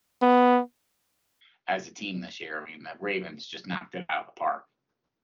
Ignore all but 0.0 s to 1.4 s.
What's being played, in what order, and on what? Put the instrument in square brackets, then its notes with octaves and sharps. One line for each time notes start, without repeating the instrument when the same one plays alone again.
[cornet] B3